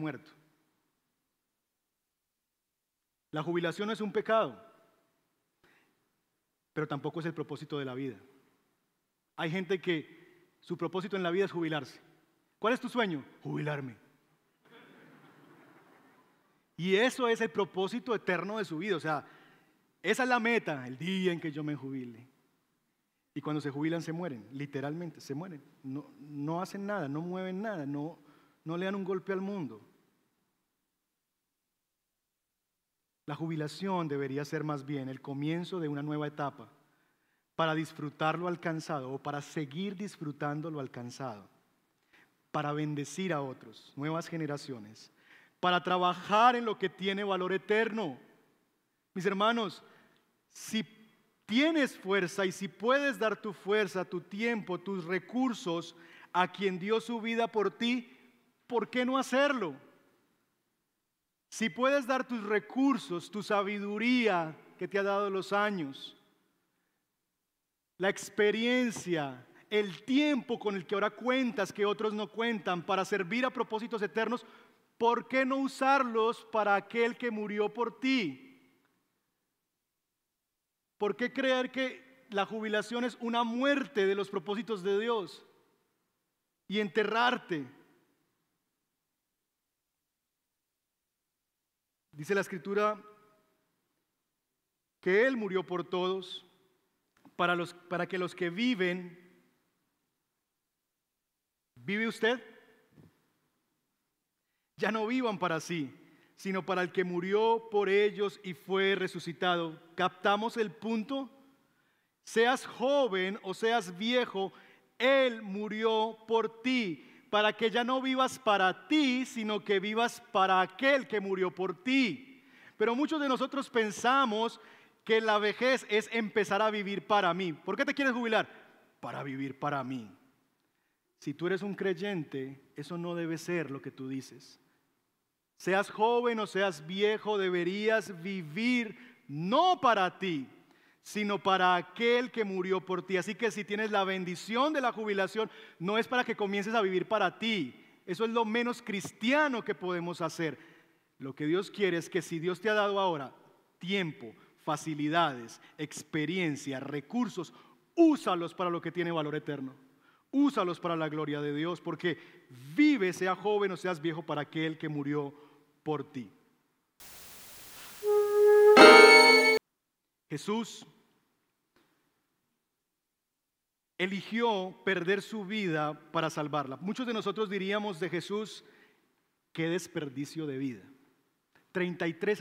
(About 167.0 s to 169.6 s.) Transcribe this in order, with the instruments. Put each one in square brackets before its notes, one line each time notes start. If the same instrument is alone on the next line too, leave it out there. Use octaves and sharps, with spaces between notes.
[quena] G#4
[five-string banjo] C4 D#4 A#4 [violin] A4 C#7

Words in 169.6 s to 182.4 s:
Jesús eligió perder su vida para salvarla. Muchos de nosotros diríamos de Jesús, qué desperdicio de vida. 33